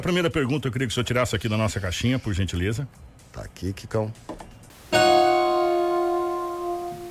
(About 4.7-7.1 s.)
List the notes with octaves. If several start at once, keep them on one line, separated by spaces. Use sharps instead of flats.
D#4 F4 C#5 F#5